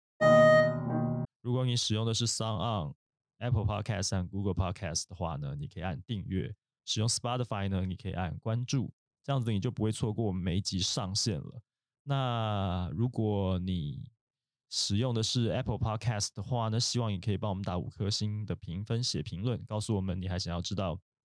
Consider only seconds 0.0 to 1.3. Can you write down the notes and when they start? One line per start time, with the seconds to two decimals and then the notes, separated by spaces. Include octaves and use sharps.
0.21 E1 D#2 D#3 D#5
0.86 E1 D#2 D#3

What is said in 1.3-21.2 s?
如果你使用的是 Sound On、Apple Podcast 和 Google Podcast 的话呢，你可以按订阅；使用 Spotify 呢，你可以按关注，这样子你就不会错过我们每一集上线了。那如果你 使用的是 Apple Podcast 的话呢，希望你可以帮我们打五颗星的评分、写评论，告诉我们你还想要知道